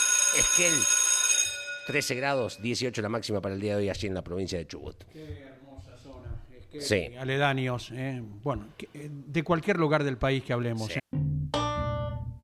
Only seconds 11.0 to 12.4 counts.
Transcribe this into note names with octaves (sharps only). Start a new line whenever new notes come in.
E1 D3 C4
A#1 D4
E1 C2 A#2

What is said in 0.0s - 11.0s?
Esquel, 13 grados, 18 la máxima para el día de hoy allí en la provincia de Chubut. Qué hermosa zona. Es que Sí. Aledaños, eh, bueno, eh, de cualquier lugar del país que hablemos, Sí.